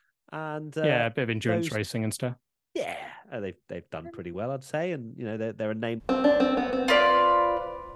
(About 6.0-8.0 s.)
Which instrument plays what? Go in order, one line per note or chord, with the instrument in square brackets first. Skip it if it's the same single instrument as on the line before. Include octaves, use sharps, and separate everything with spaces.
[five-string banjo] C4
D4
C4
B3
C4
[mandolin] F4 B4 D5